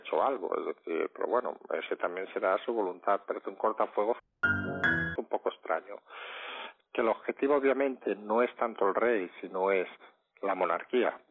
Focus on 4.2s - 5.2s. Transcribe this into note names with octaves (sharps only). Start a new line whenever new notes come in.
G1 F6 G6
F#2 C#3
E2 F#6 G#6